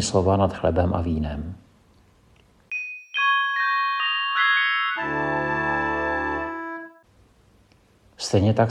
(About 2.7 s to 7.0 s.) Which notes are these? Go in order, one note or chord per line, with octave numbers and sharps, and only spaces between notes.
D#7
C#6 G#6 D#7 G7
G6 A#6
D#6 A#6 F7
E6 F#6 G#6 B6 C7 G7
C#7
D2 E4 A5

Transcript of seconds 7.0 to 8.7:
Stejně tak